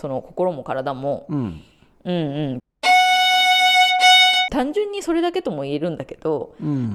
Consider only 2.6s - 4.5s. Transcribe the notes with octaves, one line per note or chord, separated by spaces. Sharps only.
F#5
F#5